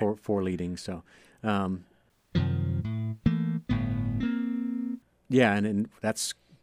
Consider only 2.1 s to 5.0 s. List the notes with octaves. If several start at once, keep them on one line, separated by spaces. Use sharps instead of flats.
F#2 C3 D#3 F3
A2
E3 A3 A#3
G1 A2 B3
A#3 C4